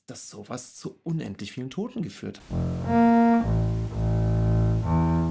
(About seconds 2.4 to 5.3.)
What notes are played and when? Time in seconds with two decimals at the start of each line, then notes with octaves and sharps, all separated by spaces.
2.51 F1
2.86 A#3
3.46 A1
3.91 A1
4.85 E2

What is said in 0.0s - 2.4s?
dass sowas zu unendlich vielen Toten geführt